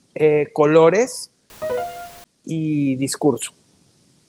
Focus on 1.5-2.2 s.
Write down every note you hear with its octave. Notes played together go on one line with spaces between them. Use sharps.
D#5
B4
F5